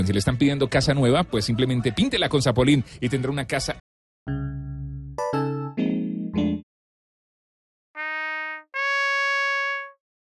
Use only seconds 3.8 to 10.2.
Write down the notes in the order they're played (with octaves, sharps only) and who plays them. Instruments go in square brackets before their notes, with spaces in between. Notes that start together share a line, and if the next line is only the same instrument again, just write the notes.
[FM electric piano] C2 C#3
B4 D5 A5 B5
C#3 D#4 A4 G#5 A5 E6
F3 G#3 A#3 C4 D#4
F2 F3 G#3 A3 D4
[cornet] D#4
C#5